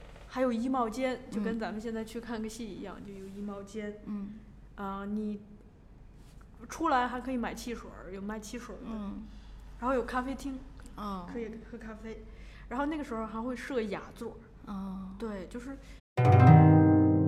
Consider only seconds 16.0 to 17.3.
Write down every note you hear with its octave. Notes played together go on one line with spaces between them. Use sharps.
B2
G2
B2
C4
D#3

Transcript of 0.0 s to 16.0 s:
还有衣帽间，就跟咱们现在去看个戏一样，就有衣帽间。嗯啊、你出来还可以买汽水，有卖汽水的，嗯然后有咖啡厅，哦可以喝咖啡。然后那个时候还会设雅座，哦对，就是